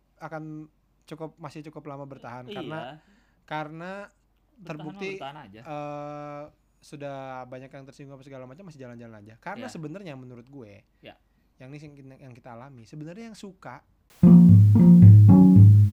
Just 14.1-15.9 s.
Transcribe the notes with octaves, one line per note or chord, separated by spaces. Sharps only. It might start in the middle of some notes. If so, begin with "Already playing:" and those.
F3 A#3
G#2
F3 A#3
G#2
D#3 F#3 C#4
G#2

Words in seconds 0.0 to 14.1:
akan cukup masih cukup lama bertahan karena karena Bertahan terbukti bertahan aja. eh, sudah banyak yang tersinggung apa segala macam masih jalan-jalan aja. Karena Ya. sebenarnya menurut gue ya yang ini yang kita, alami sebenarnya yang suka